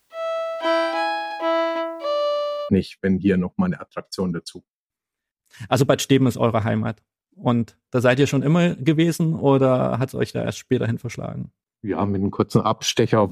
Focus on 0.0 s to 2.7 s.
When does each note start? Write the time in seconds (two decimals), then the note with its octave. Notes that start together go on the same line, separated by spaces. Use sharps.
0.12 E5
0.62 E4 G5
0.95 G#5
1.41 E4
2.01 D5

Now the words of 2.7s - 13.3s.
nicht, wenn hier noch mal eine Attraktion dazu. Also Bad Steben ist eure Heimat. Und da seid ihr schon immer gewesen oder hat es euch da erst später hin verschlagen? Ja, mit einem kurzen Abstecher